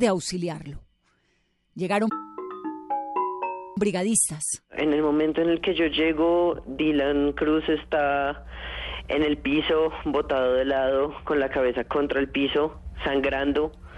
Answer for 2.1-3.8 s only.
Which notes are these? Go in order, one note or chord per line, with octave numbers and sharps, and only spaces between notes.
D#4 E6
F#4
D#6
D#4
C#5 G#5
F#4 B5
C#5 A#5